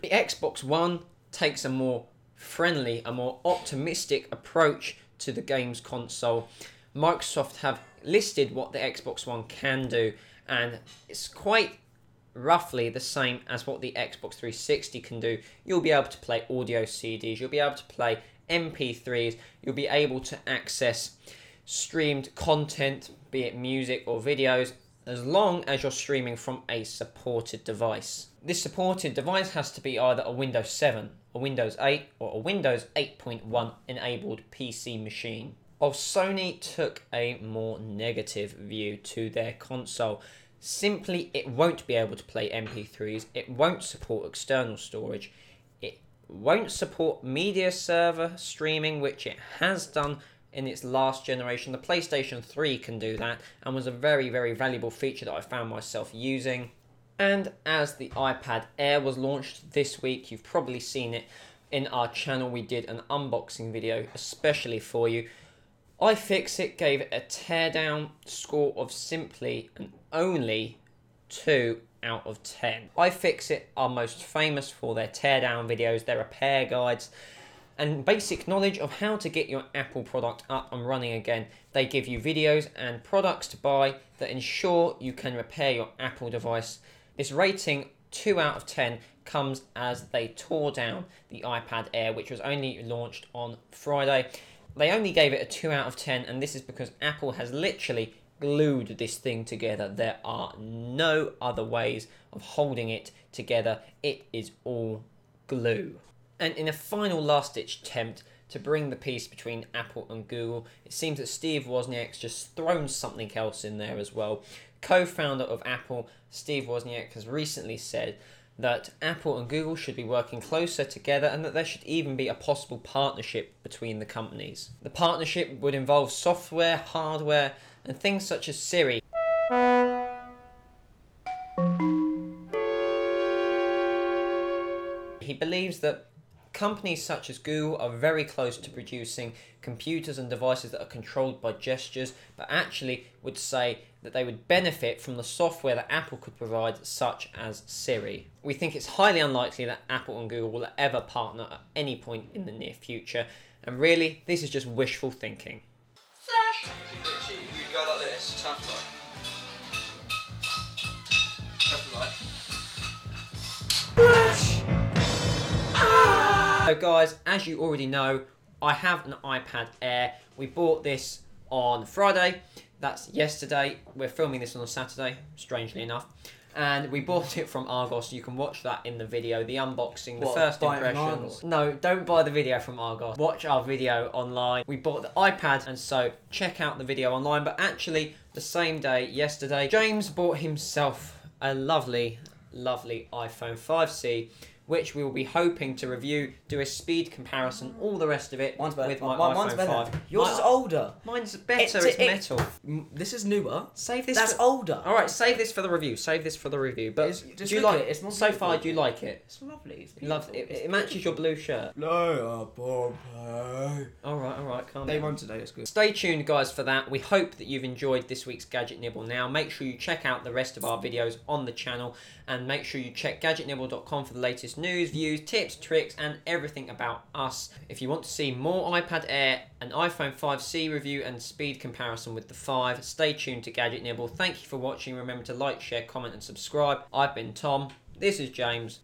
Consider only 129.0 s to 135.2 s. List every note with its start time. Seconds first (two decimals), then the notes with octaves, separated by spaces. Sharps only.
129.14 E5
129.50 B3
131.26 F#5
131.58 F3
131.80 D#4
132.53 F4 G4 A4 C#5